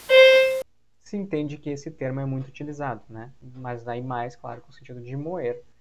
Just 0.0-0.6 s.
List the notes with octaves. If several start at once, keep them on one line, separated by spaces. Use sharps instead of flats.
C5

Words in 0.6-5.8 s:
se entende que esse termo é muito utilizado, né? Mas daí mais, claro, com o sentido de moer,